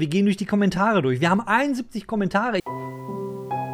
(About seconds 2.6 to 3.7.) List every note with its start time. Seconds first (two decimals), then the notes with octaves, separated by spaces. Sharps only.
2.66 C3 B5
3.08 G3
3.50 C3 G#5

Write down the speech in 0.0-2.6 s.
Wir gehen durch die Kommentare durch. Wir haben 71 Kommentare.